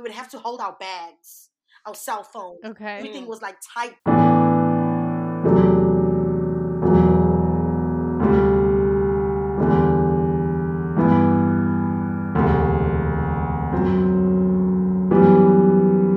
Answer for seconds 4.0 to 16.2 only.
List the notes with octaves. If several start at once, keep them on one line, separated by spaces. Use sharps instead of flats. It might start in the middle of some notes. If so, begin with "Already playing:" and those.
A2 E3 B3 D4
E2 C3 F#3 A3 D4
E1 E2 B2 F#3
D2 C3 G3
E2 D3 G3
G2 E3 B3 E4
E1 D2 C3
F#2 F#3 C4
F#2 E3 G3 B3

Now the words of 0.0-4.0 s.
would have to hold our bags our cell phone. Okay. Everything was like tight